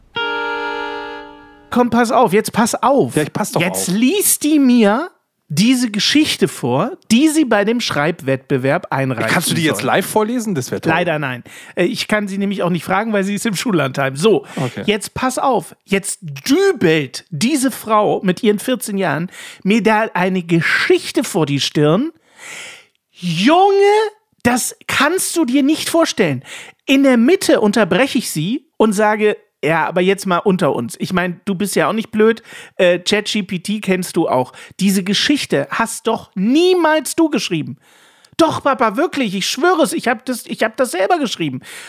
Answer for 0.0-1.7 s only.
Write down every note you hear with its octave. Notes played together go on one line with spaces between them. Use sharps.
D4 G#4 A#4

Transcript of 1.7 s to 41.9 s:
komm, pass auf, jetzt pass auf. Ja, ich pass doch jetzt auf. liest die mir diese Geschichte vor, die sie bei dem Schreibwettbewerb einreichen Kannst du die jetzt live vorlesen? Das wäre. Leider nein. Äh, Ich kann sie nämlich auch nicht fragen, weil sie ist im Schullandheim. So, Okay. jetzt pass auf. Jetzt dübelt diese Frau mit ihren 14 Jahren mir da eine Geschichte vor die Stirn. Junge, das kannst du dir nicht vorstellen. In der Mitte unterbreche ich sie und sage, ja, aber jetzt mal unter uns. Ich meine, du bist ja auch nicht blöd. Äh, ChatGPT kennst du auch. Diese Geschichte hast doch niemals du geschrieben. Doch, Papa, wirklich, ich schwöre es, ich habe das, hab das selber geschrieben.